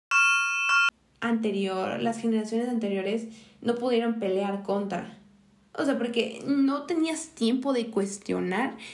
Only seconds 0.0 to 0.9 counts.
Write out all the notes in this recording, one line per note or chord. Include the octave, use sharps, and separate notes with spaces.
C#6 F6 E7
C#6 F6